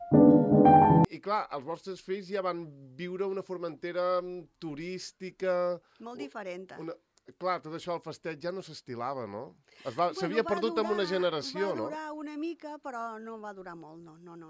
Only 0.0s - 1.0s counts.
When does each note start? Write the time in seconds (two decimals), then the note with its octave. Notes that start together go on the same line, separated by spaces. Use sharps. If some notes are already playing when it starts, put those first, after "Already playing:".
Already playing: F5
0.11 D#3 G#3 B3 D4
0.51 D#3 G#3 B3 D4
0.65 G5
0.73 G#5
0.82 A5
0.89 E3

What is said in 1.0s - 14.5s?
I clar, els vostres fills ja van viure una Formentera mm, turística... Molt diferent. Una... Clar, tot això, el festeig ja no s'estilava, no? Es va... Bueno, S'havia va perdut amb una durar- generació, va no? durar una mica, però no va durar molt, no, no, no.